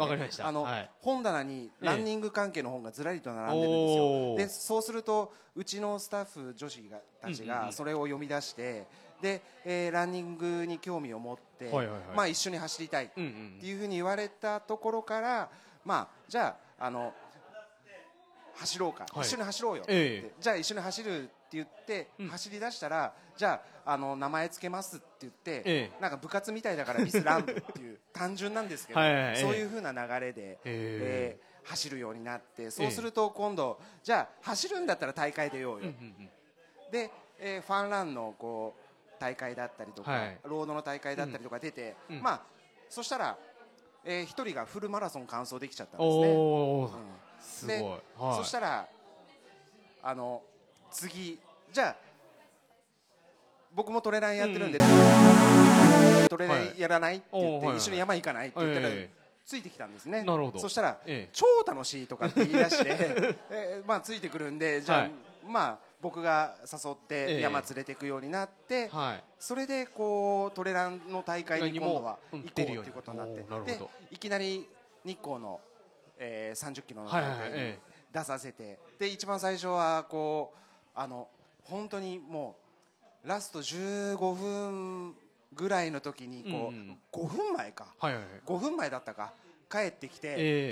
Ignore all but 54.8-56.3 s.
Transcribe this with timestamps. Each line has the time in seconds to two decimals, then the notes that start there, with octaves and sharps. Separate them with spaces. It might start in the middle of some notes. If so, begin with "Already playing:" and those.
Already playing: B2 F#3 A3 C#4
55.82 E3 A3 D4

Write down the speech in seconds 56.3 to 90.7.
トレランやらないって言って、一緒に山行かないって言ったら、ええ。ついてきたんですね。なるほど。そしたら、ええ。超楽しいとかって言い出して、えーまあ、ついてくるんでじゃあ、はい。まあ、僕が誘っええ。て山連れていくようになって、はい。それでこうトレランの大会に今度はうん行こうということになって。でど。いきなり日光の、えー、30キロの大会に 出させて。で一番最初はこうあの本当にも うラスト15分 ぐらいの時にこう、うんうん5分前か。はいはいはい。5分前だったか。帰ってきて、ええ。